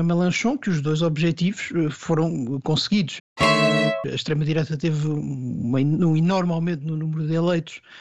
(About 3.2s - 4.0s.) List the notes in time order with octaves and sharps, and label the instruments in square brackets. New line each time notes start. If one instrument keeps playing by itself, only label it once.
[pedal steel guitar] D3 D#3 A3 [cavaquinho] C#5 C6 [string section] E5